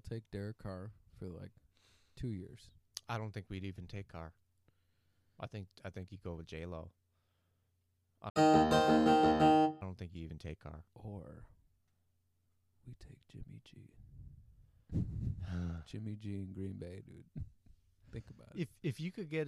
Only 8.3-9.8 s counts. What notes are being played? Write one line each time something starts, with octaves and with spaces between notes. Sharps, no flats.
D#3 D#5
D#2
D#3 C5
D#2
D#3
D#2
D#3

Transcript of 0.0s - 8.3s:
take Derek Carr for like two years. I don't think we'd even take Carr. I think I think you go with J Lo. I